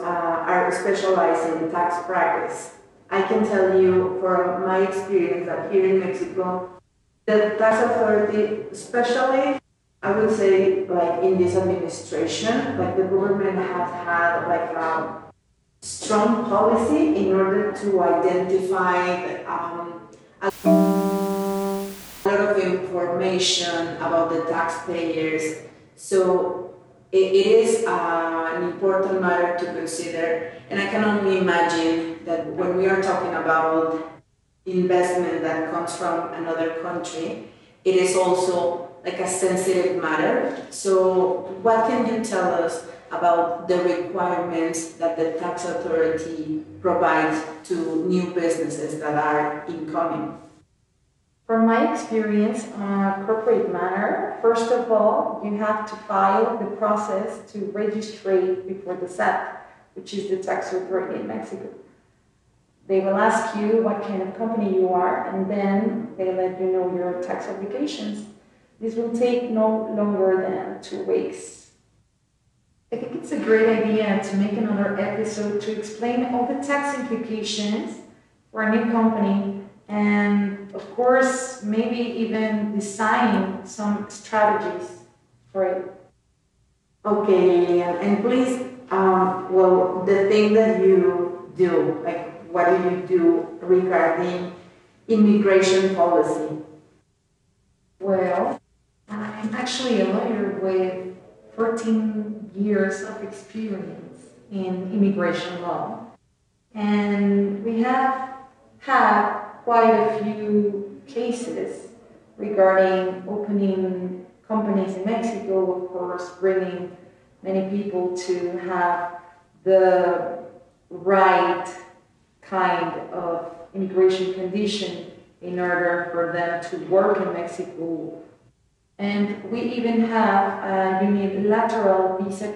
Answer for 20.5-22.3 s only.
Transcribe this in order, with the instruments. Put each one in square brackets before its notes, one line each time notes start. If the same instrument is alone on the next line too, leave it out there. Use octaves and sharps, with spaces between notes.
[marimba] F#3 D#4 E5 [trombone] G3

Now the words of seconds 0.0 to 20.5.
uh, are specialized in tax practice. I can tell you from my experience that here in Mexico, the tax authority, especially I would say, like in this administration, like the government has had like a strong policy in order to identify um, a